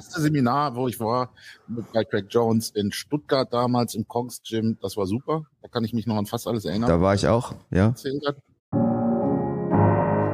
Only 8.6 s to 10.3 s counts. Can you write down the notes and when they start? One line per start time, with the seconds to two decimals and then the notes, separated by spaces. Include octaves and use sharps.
8.72 A#1 A#2 G3 C#4
9.21 F2 C#3 G#3
9.71 G#1 G#2 F3 G#3 D#4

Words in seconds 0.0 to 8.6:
erste Seminar, wo ich war, mit bei Craig Jones in Stuttgart damals im Kongs Gym, das war super. Da kann ich mich noch an fast alles erinnern. Da war ich auch, ja.